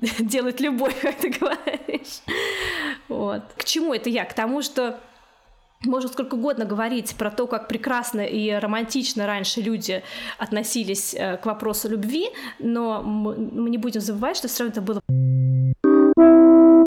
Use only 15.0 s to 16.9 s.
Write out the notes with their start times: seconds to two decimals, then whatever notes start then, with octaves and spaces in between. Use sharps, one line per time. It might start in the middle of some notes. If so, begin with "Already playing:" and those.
15.09 C3
15.84 C#4 D#4 G4
16.17 C4 E4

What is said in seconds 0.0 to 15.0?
делать любовь, как ты говоришь. Вот. К чему это я? К тому, что можно сколько угодно говорить про то, как прекрасно и романтично раньше люди относились э, к вопросу любви, но мы не будем забывать, что все равно это было